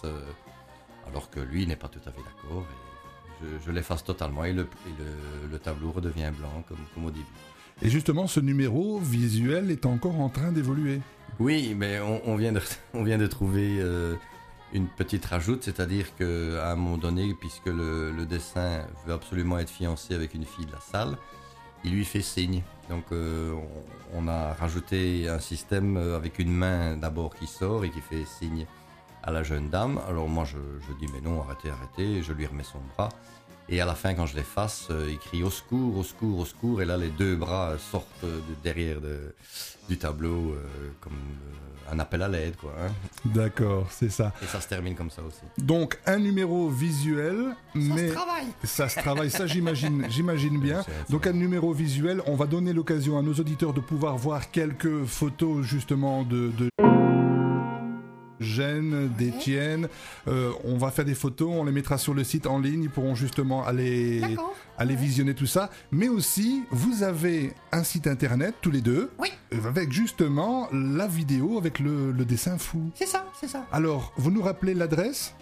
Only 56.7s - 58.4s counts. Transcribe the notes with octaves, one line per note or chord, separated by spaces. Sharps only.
G#3
C3 F3 A#3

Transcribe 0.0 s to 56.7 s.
euh, alors que lui n'est pas tout à fait d'accord. Et je, je l'efface totalement et, le, et le, le tableau redevient blanc comme, comme au début. Et justement, ce numéro visuel est encore en train d'évoluer. Oui, mais on, on vient de, on vient de trouver euh, une petite rajoute, c'est-à-dire que à un moment donné, puisque le, dessin veut absolument être fiancé avec une fille de la salle, il lui fait signe. Donc euh, on, a rajouté un système euh, avec une main d'abord qui sort et qui fait signe à la jeune dame. Alors moi je, dis mais non, arrêtez, arrêtez, je lui remets son bras. Et à la fin, quand je l'efface, euh, il crie au secours, au secours, au secours. Et là, les deux bras sortent de derrière de- du tableau euh, comme euh, un appel à l'aide, quoi. hein. D'accord, c'est ça. Et ça se termine comme ça aussi. Donc un numéro visuel, mais se travaille. ça se travaille. Ça, j'imagine, j'imagine bien. Donc un numéro visuel. On va donner l'occasion à nos auditeurs de pouvoir voir quelques photos justement de, de